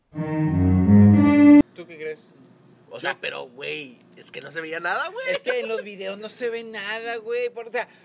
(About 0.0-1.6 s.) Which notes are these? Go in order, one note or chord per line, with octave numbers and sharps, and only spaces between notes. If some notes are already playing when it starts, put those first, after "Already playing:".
D#3
F#2
G#2
D4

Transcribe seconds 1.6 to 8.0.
¿Tú qué crees? O sea, pero, güey, es que no se veía nada, güey. Es que en los videos no se ve nada, güey. O sea,